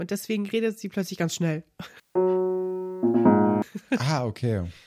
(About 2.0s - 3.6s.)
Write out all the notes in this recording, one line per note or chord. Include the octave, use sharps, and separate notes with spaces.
F#3
A#2
A#2
G#2